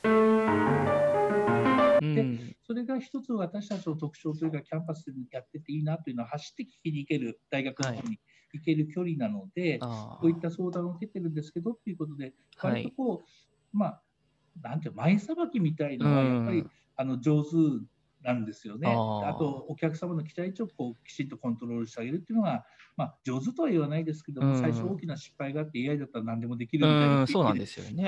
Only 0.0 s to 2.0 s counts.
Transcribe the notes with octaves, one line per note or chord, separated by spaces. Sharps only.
A3
G#2
G1
D5
G#4
G#3
A#2
C4
D5